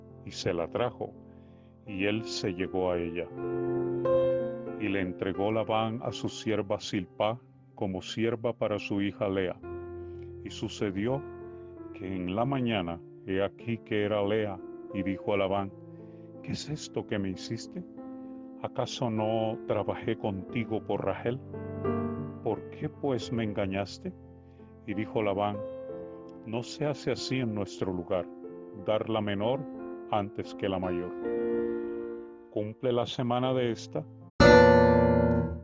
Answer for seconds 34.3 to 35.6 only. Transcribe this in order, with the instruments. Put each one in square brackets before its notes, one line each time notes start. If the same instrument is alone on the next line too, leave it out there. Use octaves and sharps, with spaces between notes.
[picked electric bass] E2 A#2 [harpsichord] D4 [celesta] B4 C#5